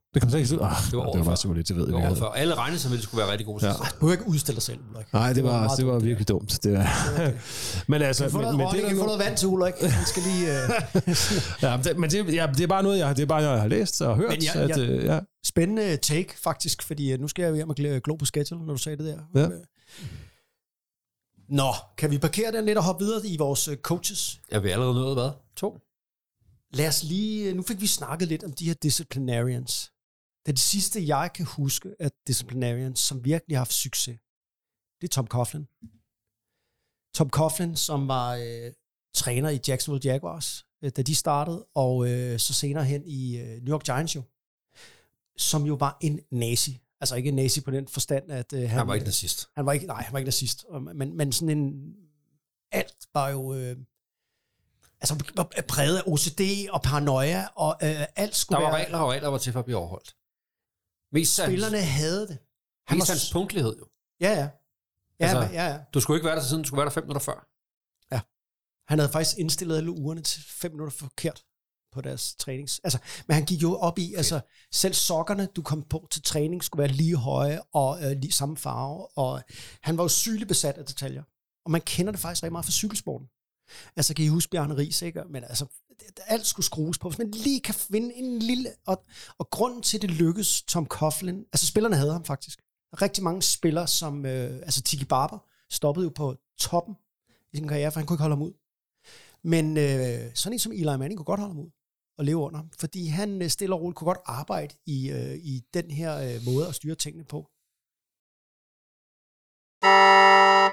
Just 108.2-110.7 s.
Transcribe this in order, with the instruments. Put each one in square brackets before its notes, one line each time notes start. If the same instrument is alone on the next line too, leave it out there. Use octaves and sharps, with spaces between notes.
[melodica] G3 A4 A#5 B5